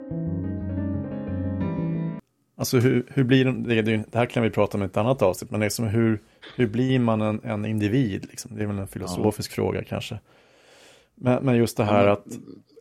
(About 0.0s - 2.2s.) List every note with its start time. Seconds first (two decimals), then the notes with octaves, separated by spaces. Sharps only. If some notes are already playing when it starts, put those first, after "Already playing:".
Already playing: C4 C#4 D#4
0.11 E3
0.27 F#2
0.44 G#3 D#4
0.60 F#2 D#4
0.69 C#4
0.77 G#3 D4
0.94 C#3 C#4
1.04 C4
1.11 G#3 C#4
1.27 F#2 C4
1.44 G#3
1.60 E3 G3
1.78 E3
1.94 A3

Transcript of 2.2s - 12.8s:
Alltså hur, hur blir de, det, det, här kan vi prata om i ett annat avsnitt, men liksom hur, hur blir man en, en individ? Liksom? Det är väl en filosofisk fråga kanske. Men, men just det här Ja, att,